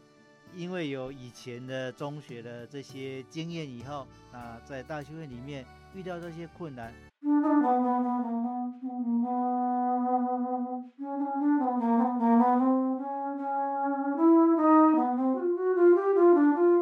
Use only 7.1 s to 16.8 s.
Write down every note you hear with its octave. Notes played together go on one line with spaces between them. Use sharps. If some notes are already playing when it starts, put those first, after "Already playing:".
D4
D#4
D4
B3
B3
B3
A#3
B3
C4
B3
A#3
B3
C#4
D4
C#4
D4
C4
B3
A#3
C4
B3
A#3
B3
C4
C#4
C#4
E4
D#4
B3
C4
F#4
F4
F#4
F4
G4
F4
D4
F4